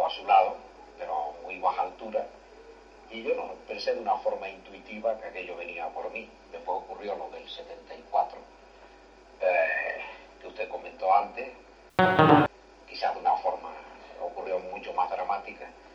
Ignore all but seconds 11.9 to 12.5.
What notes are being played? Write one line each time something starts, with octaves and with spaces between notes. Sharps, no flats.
F#3
D#3
D3